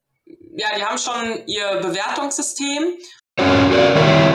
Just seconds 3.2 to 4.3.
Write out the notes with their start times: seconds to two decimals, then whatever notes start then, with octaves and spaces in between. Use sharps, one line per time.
3.39 C#4 F4 F#4 C#5
3.71 F#4 A#4 D5
3.95 D#3 G3 E4 C#5